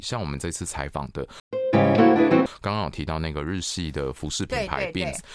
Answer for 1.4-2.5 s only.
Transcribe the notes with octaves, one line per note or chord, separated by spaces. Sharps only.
C5
G#2 C#3 E3 G3 C#4 G4
A#3 E4 F#4 A4 C5 F#5
D4 E4 G#4 B4
E3 G3 B3 C4 E4 F#4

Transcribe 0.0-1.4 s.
像我们这次采访的，